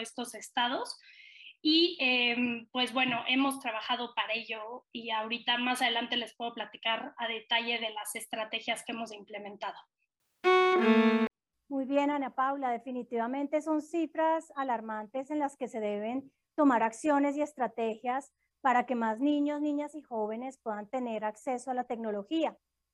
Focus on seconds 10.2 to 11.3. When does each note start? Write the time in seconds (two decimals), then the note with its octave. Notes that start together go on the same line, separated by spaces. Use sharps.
10.44 F#4
10.79 A3 A#3